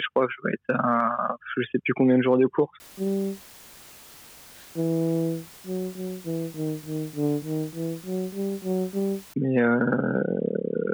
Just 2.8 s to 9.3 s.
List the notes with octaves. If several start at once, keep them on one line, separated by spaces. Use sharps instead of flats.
G3
E3
F#3
F#3
E3
D#3
D#3
D3
D#3
E3
F#3
G3
F#3
G3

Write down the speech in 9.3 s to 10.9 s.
mais euh,